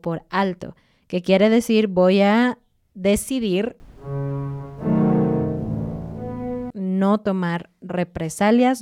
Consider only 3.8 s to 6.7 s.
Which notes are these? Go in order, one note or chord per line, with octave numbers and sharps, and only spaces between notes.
C#3
F#2 C3 D#3 F#3 A3
A1 D2
B3